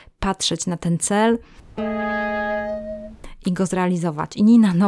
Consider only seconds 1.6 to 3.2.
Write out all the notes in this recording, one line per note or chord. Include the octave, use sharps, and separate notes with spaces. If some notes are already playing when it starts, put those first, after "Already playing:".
A3 G#4 D#5